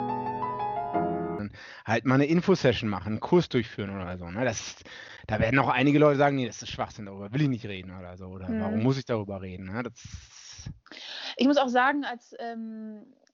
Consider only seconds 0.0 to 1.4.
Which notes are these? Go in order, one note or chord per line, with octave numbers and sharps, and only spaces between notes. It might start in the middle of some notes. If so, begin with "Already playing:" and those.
Already playing: B2 G#3 B3 G#5
A5
A5
B5
G#5
F5
F2 E3 G#3 F5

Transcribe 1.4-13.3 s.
Und halt mal eine Infosession machen, einen Kurs durchführen oder so. Ne? Das, da werden auch einige Leute sagen, nee, das ist Schwachsinn, darüber will ich nicht reden oder so. Oder Mhm. warum muss ich darüber reden? Ne? Das, Ich muss auch sagen, als, ähm,